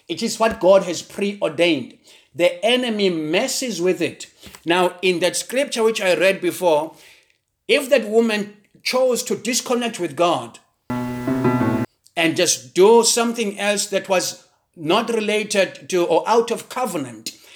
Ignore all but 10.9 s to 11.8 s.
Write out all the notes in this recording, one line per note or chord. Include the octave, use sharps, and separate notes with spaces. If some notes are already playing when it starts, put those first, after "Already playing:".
Already playing: B2
C3
B2
A2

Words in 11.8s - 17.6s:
and just do something else that was not related to or out of covenant,